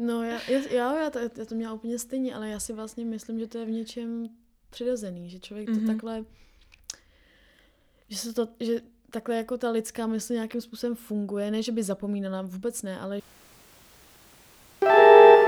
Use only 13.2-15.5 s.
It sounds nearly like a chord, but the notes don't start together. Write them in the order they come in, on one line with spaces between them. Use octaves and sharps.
G4 E5 A5 G#4 A#4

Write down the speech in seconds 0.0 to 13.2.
No, já, já, já, já, to, já to měla úplně stejně, ale já si vlastně myslím, že to je v něčem přirozený, že člověk to mm-hmm. takhle že se to, že takhle jako ta lidská mysl nějakým způsobem funguje, ne, že by zapomínala, vůbec ne, ale